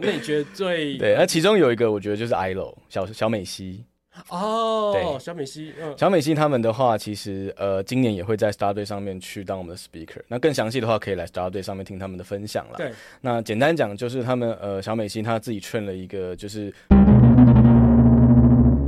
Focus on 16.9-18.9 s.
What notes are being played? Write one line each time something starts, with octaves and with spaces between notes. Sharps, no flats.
C#2 G3
B2 G#3
A#3
B2 B3
A#3
C#2 A3
A#3
C#2
B2
B2
C#2
C#2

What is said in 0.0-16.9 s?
那你觉得最对？那其中有一个，我觉得就是 ILO 小小美西。哦，小美西，嗯，小美西他们的话，其实呃，今年也会在 Startup Day 上面去当我们的 speaker。那更详细的话，可以来 Startup Day 上面听他们的分享了。对，那简单讲就是他们呃，小美西他自己 train 了一个就是。